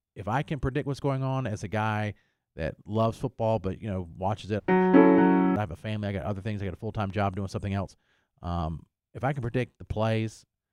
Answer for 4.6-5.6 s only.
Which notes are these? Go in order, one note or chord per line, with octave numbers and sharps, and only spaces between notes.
F#3
C#4 E4 A4
F#3